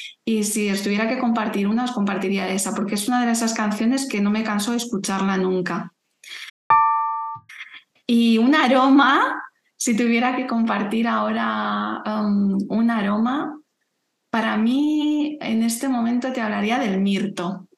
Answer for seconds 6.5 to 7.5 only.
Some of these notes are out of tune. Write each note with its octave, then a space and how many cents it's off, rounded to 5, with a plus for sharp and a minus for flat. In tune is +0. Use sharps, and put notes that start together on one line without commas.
A5 +30 D6 +0